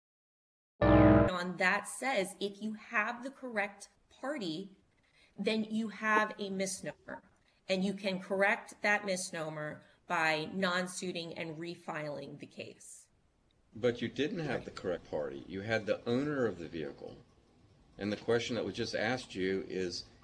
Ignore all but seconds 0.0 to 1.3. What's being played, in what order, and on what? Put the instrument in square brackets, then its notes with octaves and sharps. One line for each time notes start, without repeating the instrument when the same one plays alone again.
[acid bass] B1 [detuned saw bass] G#2 [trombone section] D#3 G#3 E4 [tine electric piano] D5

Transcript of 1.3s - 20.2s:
on that says if you have the correct party, then you have a misnomer, and you can correct that misnomer by non-suiting and refiling the case. But you didn't have the correct party. You had the owner of the vehicle. And the question that was just asked you is